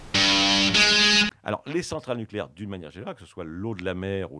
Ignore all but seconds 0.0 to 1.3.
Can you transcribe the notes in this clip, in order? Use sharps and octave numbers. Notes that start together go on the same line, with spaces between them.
G2
G#3